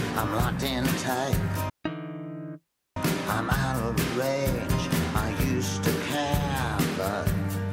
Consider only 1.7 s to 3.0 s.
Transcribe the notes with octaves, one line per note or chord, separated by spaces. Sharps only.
D3 E3 D#4